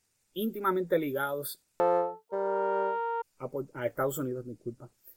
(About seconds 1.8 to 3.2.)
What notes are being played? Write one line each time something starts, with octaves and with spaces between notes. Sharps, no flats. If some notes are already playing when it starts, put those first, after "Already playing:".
Already playing: F3 A4
G3 A#4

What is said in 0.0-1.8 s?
íntimamente ligados